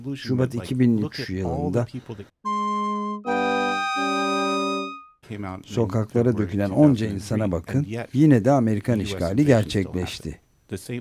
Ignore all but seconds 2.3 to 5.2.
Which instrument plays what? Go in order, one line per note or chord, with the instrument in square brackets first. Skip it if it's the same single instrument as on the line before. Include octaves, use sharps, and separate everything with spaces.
[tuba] G#3 [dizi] C6
[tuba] G2 [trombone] B3 [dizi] G5 [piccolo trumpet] D#6
[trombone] G3 [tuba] C#4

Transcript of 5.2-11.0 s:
sokaklara dökülen onca insana bakın yine de Amerikan işgali gerçekleşti.